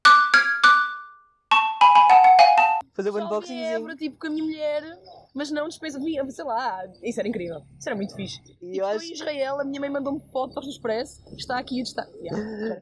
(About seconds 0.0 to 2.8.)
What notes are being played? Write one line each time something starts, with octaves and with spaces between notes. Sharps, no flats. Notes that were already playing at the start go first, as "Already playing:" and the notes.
D6 F#6
F6 G#6
D6 F#6
A5 C#6
G#5 B5
G#5 B5
F#5 A5
F#5
F5 G#5
A5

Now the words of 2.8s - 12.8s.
fazer o unboxing. de Évora, tipo, com a minha mulher, mas não despesa, vinha, sei lá, isso era incrível. Isso era muito fixe. E E eu foi acho- em Israel, a minha mãe mandou-me fotos do Expresso, está aqui e está. Yeah.